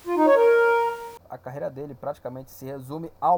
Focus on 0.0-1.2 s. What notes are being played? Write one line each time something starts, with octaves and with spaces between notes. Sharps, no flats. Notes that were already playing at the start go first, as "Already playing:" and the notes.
F4
D#4
C#5
A#4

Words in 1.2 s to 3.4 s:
a carreira dele praticamente se resume ao